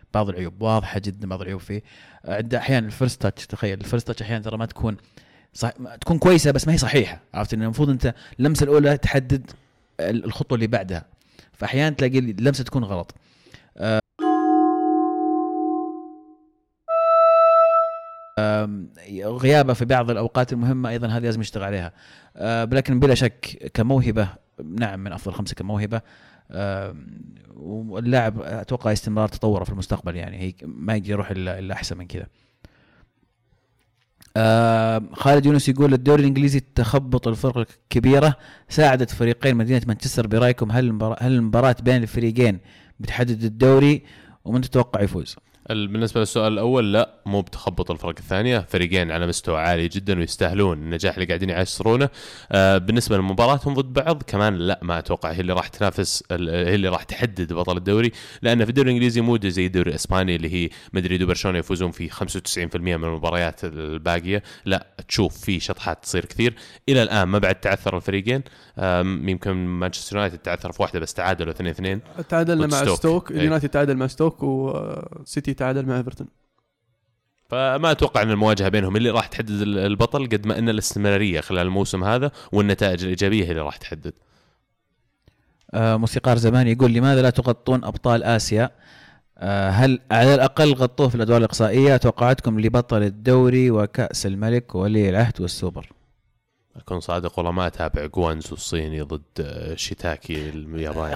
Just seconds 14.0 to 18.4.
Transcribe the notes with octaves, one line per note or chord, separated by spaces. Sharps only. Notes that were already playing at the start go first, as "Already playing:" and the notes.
D#4 F4 G#4 F#5 C6
E5